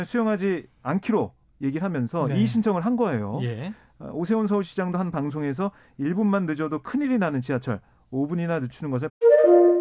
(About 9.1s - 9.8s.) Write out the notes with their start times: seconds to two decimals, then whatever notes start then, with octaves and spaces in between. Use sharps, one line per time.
9.22 A#4
9.30 D5
9.37 D#5
9.45 F4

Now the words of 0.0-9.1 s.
수용하지 않기로 얘기를 하면서 네. 이 신청을 한 거예요. 예. 어, 오세훈 서울시장도 한 방송에서 1분만 늦어도 큰일이 나는 지하철 5분이나 늦추는 것을